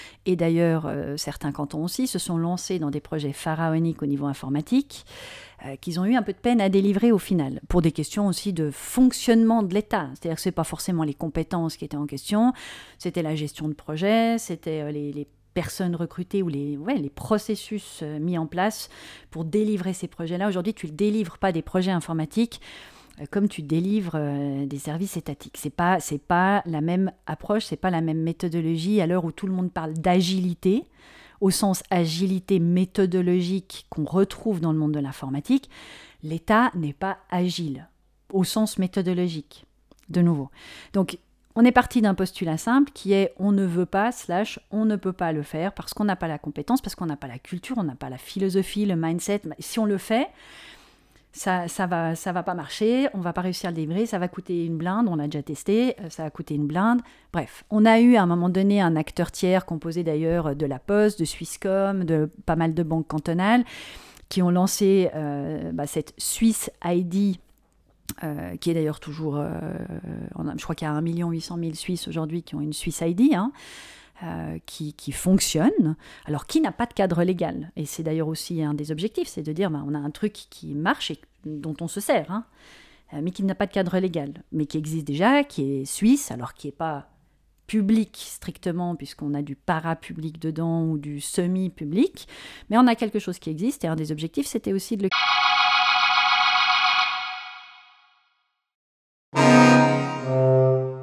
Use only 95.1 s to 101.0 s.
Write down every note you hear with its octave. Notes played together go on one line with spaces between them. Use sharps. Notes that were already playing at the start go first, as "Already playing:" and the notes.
F#5 G#5 B5 C#6 D#6 F6
C#3 F3 B3 C4 D#4 A#4
C3